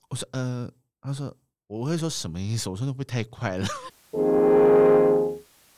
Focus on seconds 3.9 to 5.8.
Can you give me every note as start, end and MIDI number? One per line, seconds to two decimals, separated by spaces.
4.15 5.36 39
4.15 5.36 51
4.15 5.36 53
4.15 5.36 60
4.15 5.36 68